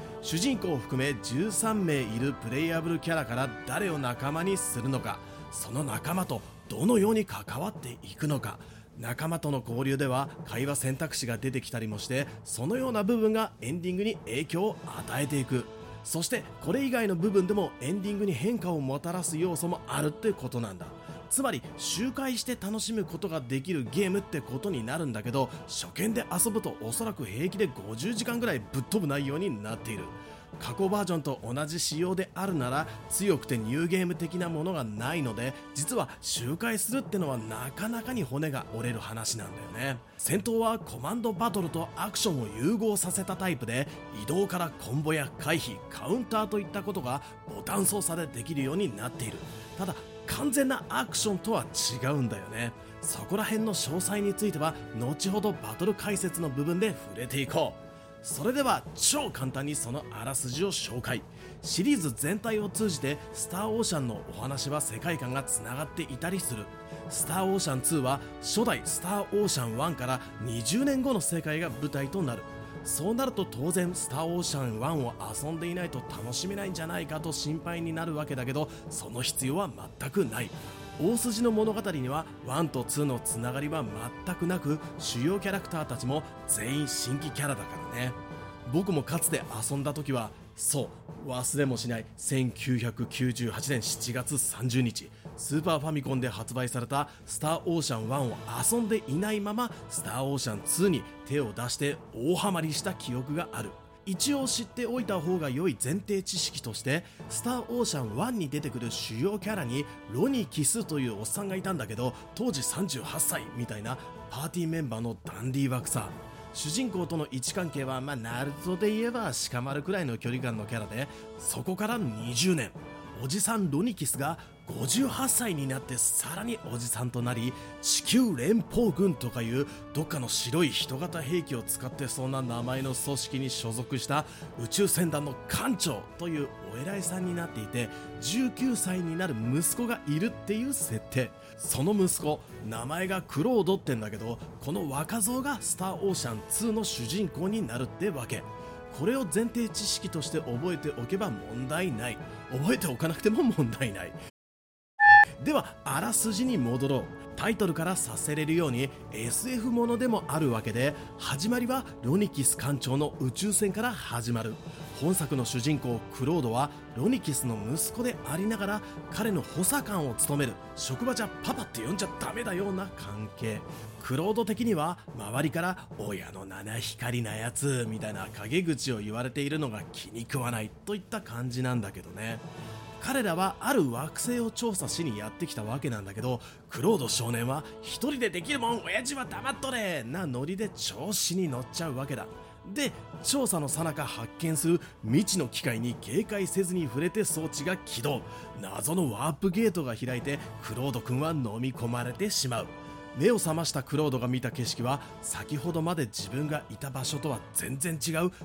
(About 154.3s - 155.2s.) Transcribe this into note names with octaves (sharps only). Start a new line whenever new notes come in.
G#5 A6